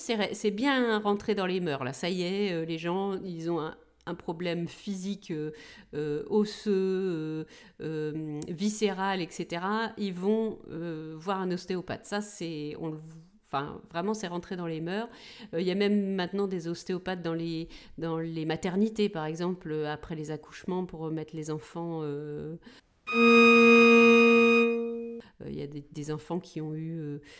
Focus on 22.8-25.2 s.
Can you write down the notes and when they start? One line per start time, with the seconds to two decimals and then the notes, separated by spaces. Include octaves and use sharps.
23.14 A#3 D#6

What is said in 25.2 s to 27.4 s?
Il y a des, enfants qui ont eu,